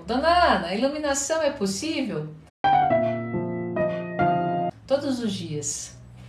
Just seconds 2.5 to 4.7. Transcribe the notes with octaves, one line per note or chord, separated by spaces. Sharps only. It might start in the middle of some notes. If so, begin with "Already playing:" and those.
G5
F#5
F5
A#2 E5
F3
F3 D#5
F3 F5